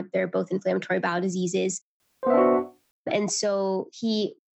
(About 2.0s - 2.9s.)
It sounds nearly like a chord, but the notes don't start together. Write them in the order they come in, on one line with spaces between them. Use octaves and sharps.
C5 B3 E5 D4 F#4